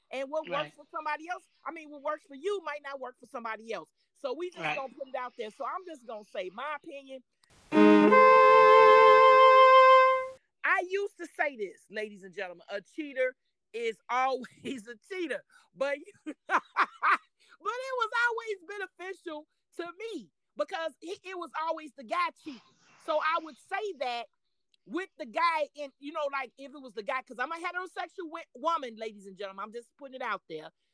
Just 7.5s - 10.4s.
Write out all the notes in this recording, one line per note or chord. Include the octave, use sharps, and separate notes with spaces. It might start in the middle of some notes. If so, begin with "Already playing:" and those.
G#3 D#4
A4 C5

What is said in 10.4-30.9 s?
I used to say this, ladies and gentlemen, a cheater is always a cheater. But but it was always beneficial to me because it, it was always the guy cheating. So I would say that with the guy in, you know, like if it was the guy, because I'm a heterosexual woman, ladies and gentlemen, I'm just putting it out there.